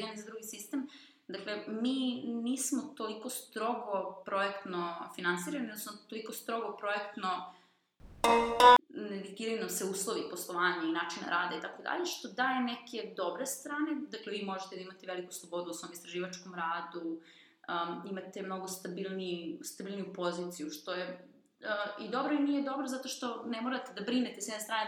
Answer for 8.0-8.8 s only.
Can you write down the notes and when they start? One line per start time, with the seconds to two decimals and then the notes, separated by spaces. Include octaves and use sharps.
8.24 A#3
8.60 B3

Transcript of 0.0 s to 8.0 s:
jedan i za drugi sistem. Dakle, mi nismo toliko strogo projektno finansirani, odnosno toliko strogo projektno